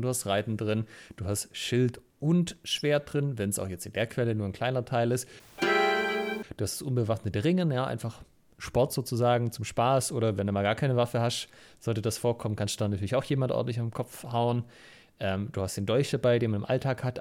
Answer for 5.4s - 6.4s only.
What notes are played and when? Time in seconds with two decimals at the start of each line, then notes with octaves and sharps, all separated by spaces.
5.62 G3 A3 F4 G#4 E5 G5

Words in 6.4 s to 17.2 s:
Du hast unbewaffnete Ringen, ja, einfach Sport sozusagen zum Spaß oder wenn du mal gar keine Waffe hast, sollte das vorkommen, kannst du dann natürlich auch jemand ordentlich am Kopf hauen. Ähm, du hast den Dolch dabei, den man im Alltag hat.